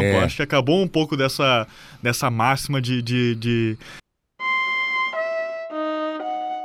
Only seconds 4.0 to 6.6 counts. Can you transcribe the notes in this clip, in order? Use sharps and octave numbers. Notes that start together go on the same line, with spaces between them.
C6
E5
D#4
F#5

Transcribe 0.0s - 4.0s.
É. Acho que acabou um pouco dessa, dessa máxima de, de, de,